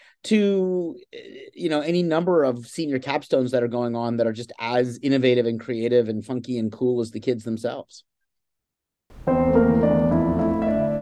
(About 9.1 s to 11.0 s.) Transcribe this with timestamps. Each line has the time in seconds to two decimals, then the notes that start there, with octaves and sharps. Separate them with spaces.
9.27 E2 C4 C5
9.49 A3
9.55 A#3 A#4
9.69 E3
9.83 D4 D5
9.91 E2
10.11 F2 E4 E5
10.32 A3
10.39 E4 E5
10.53 A3
10.62 E5
10.67 D4 D5
10.74 D3